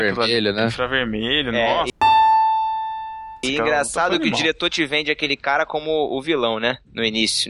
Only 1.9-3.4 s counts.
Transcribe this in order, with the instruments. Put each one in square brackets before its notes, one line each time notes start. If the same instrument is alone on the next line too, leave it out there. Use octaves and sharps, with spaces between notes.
[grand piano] A5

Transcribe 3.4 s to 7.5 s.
e aquela engraçado que o diretor te vende aquele cara como o vilão, né? No início.